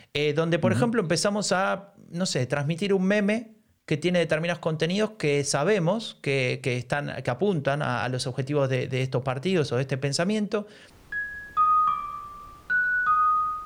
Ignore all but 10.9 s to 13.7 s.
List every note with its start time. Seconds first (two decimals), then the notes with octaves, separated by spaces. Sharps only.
11.12 G#6
11.57 D#6
11.87 D6
12.70 F#6
13.06 D#6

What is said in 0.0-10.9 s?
donde, por ejemplo, empezamos a, no sé, transmitir un meme que tiene determinados contenidos que sabemos que, están, que apuntan a, los objetivos de, estos partidos o de este pensamiento,